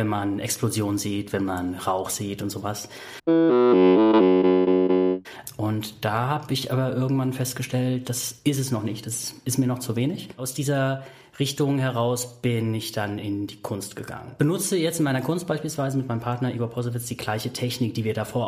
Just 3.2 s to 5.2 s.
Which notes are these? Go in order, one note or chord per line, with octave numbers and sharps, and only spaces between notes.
E3
B2
F#2
A2
A2
F#2
F#2
F#2
F#2